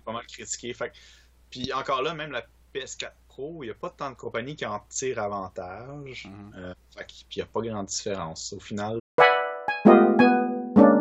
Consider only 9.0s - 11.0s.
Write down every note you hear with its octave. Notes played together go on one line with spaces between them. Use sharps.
B4 D5 E5 F#5 G#5 B5
G#5
G#3 A3 B3 F4 G4 D#5
B3 G#5
G#3 A#3 C#4 D4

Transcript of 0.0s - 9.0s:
été pas mal critiqué. Fait que- Puis encore là, même la PS4 Pro, il n'y a pas tant de compagnies qui en tirent avantage. Euh, fait puis il n'y a pas grande différence au final.